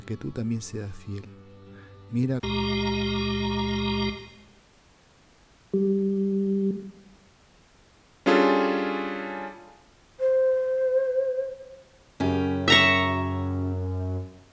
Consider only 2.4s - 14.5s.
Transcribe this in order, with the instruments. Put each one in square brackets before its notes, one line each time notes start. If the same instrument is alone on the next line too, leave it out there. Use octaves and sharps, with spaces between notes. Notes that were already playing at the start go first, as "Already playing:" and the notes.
[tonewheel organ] C#2 A#2 G#3 G4 A#5
G3
[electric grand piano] G3 C#4 D4 F4 G#4 A4
[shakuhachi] C5
[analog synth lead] F#2 [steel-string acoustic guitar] C#3 C#4 G4
[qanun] E5 A#5 C#6